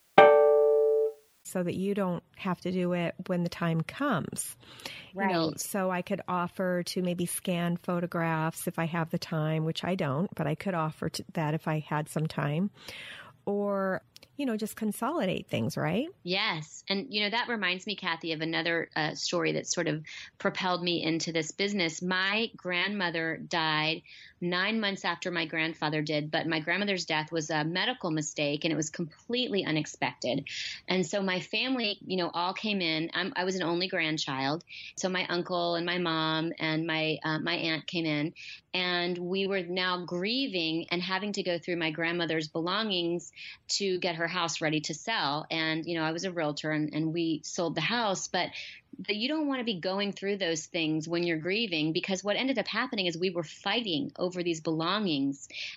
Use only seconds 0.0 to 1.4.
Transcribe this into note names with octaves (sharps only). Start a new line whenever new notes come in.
A4 D5 G5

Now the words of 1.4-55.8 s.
so that you don't have to do it when the time comes. Right. You know, so I could offer to maybe scan photographs if I have the time, which I don't, but I could offer that if I had some time. Or you know, just consolidate things, right? Yes. And, you know, that reminds me, Kathy, of another uh, story that sort of propelled me into this business. My grandmother died nine months after my grandfather did, but my grandmother's death was a medical mistake and it was completely unexpected. And so my family, you know, all came in. I'm, i was an only grandchild. So my uncle and my mom and my, uh, my aunt came in and we were now grieving and having to go through my grandmother's belongings to get her house ready to sell. And, you know, I was a realtor and, and we sold the house, but but you don't want to be going through those things when you're grieving because what ended up happening is we were fighting over these belongings